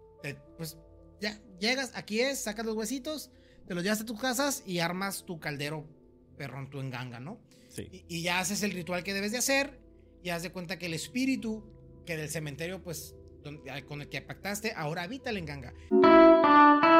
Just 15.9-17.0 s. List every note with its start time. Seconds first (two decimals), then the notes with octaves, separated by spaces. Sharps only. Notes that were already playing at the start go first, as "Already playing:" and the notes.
Already playing: A3 C#4 F#4
16.04 E4
16.44 D4
16.83 E4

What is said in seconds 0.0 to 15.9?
eh, pues ya, llegas, aquí es, sacas los huesitos, te los llevas a tus casas y armas tu caldero perrón, tu enganga, ¿no? Sí. Y, y ya haces el ritual que debes de hacer y haz de cuenta que el espíritu que del cementerio, pues, ah, con el que pactaste, ahora habita el enganga.